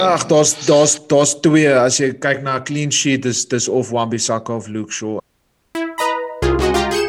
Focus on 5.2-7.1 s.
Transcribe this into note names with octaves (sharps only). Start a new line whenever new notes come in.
E4
B4 D#5 A#5 B5
C2 F4 G#4
C#2 G#3 F#4 D#5
F4 G4 A#5
G#4 G6 C#7 E7